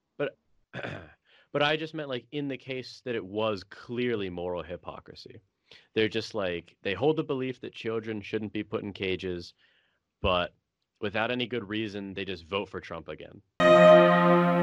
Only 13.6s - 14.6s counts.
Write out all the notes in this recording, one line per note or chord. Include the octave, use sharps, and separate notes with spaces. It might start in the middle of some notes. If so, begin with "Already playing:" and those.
Already playing: F3 C4 D#5